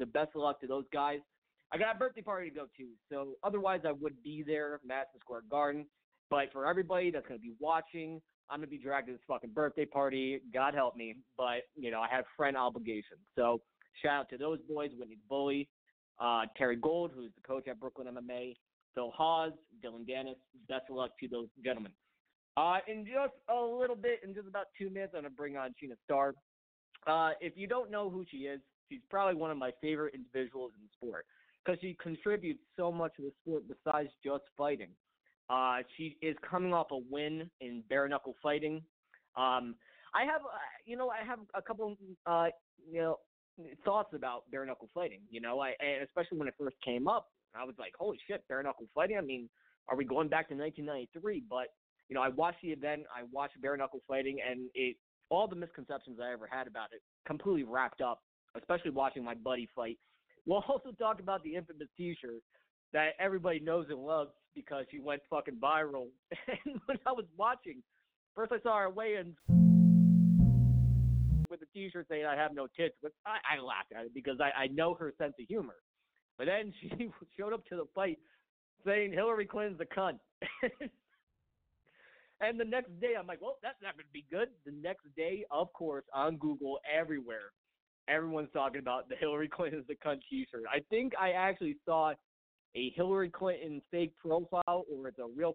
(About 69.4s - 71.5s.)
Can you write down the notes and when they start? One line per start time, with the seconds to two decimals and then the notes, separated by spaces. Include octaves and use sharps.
69.48 A#2 F3 A3
70.39 C2 B2 F#3 A#3
71.30 D#3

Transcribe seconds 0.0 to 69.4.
best of luck to those guys. I got a birthday party to go to, so otherwise I would be there, Madison Square Garden. But for everybody that's going to be watching, I'm going to be dragged to this fucking birthday party. God help me. But, you know, I have friend obligations. So shout out to those boys, Whitney Bully, uh, Terry Gold, who's the coach at Brooklyn MMA, Phil Hawes, Dillon Danis. Best of luck to those gentlemen. Uh, in just a little bit, in just about two minutes, I'm going to bring on Sheena Star. Uh, if you don't know who she is, she's probably one of my favorite individuals in the sport because she contributes so much to the sport besides just fighting. Uh, she is coming off a win in bare knuckle fighting. Um, I have, uh, you know, I have a couple, uh, you know, thoughts about bare knuckle fighting. You know, I and especially when it first came up, I was like, holy shit, bare knuckle fighting. I mean, are we going back to 1993? But you know, I watched the event, I watched bare knuckle fighting, and it all the misconceptions I ever had about it completely wrapped up. Especially watching my buddy fight. We'll also talk about the infamous T-shirt that everybody knows and loves because she went fucking viral. And when I was watching, First, I saw her weigh-ins